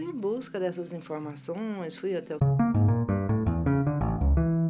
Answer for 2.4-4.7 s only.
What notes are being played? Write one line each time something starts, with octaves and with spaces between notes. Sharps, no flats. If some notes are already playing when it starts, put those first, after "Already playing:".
C#3
A#3
G#2
A#2
G2
A2
E2
C#3
D3
A1
C#2
E3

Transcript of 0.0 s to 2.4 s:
em busca dessas informações, fui até o